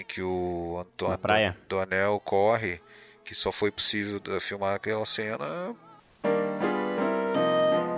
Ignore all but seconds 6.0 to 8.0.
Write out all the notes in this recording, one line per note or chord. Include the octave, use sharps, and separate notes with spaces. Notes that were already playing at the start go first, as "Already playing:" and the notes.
D#3 G3 A#3 D4
G3 B3 D4 F4 G#4 B4
G3 C4 E4 A#4
C3 F3 A#3 D#4 D#5
F3 G#3 B3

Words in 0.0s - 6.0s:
que o Antônio do Anel corre, que só foi possível da- filmar aquela cena